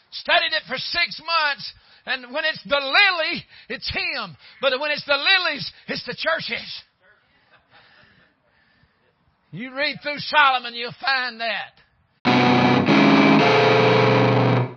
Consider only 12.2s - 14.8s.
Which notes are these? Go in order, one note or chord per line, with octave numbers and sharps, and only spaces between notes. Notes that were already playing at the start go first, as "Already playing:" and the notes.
G2 C3 B3 F#4
D#3 G#3 C#4 E4
B2 G#4 A4 C5 F5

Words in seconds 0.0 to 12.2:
Studied it for six months. And when it's the lily, it's him. But when it's the lilies, it's the churches. You read through Solomon, you'll find that.